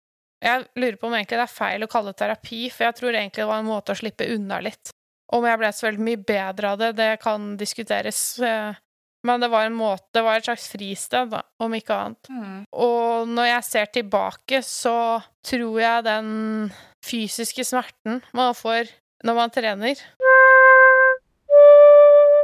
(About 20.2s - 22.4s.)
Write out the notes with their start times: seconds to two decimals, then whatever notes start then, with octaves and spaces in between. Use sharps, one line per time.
20.21 C5
21.50 D5